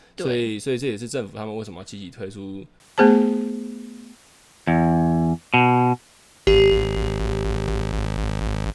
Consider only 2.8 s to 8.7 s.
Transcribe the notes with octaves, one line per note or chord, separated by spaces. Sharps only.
A3 B3 G#4 C5 A5
E2
B2
G#1 G4